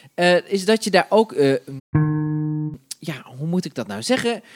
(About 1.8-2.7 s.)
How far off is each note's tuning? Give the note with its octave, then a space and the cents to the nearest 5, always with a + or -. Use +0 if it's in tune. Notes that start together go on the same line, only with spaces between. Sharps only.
D#3 -35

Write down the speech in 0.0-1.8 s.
uh, is dat je daar ook, uh,